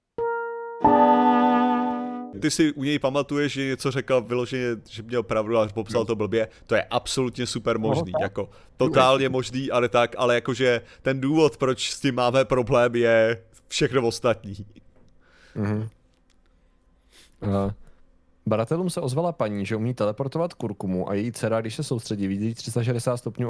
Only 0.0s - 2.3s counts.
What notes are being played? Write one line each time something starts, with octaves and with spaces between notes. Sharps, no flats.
A#4
B3 D4 G#4 D5 A5